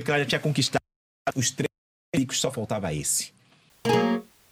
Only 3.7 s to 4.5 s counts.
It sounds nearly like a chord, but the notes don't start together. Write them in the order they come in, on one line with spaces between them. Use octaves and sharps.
A#3 G#4 F#3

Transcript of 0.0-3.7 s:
Porque ela já tinha conquistado os três picos, só faltava esse.